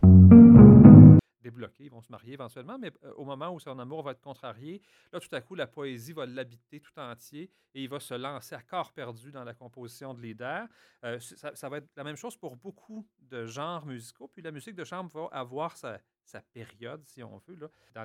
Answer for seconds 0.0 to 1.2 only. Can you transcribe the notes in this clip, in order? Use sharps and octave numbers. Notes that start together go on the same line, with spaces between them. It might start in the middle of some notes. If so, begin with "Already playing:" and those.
F#2
A1 A#3
G1 C#2 A#2 G#3
D#1 G#2 D#3 B3